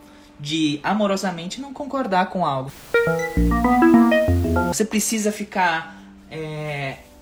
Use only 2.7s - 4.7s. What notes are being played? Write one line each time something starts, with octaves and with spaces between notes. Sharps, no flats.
A#4
E3
B6
A#1
A#3
B3
E4
A#3
D#5
F2
E2
F3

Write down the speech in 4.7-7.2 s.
Você precisa ficar é,